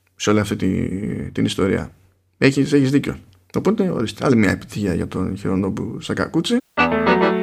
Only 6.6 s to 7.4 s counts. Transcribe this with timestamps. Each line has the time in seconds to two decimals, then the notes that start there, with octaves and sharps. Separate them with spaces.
6.77 E2 B3 D4
6.92 A3
7.06 F#3 G3 B3
7.21 E3 G3 A3